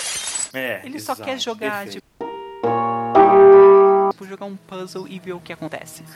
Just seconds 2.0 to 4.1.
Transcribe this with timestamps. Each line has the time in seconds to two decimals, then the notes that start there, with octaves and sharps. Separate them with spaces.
2.21 A#4
2.63 A#2 C#5
3.15 G3 D#4 E4 G4
3.52 B5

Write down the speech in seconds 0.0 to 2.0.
É, Ele só exato, quer jogar, perfeito.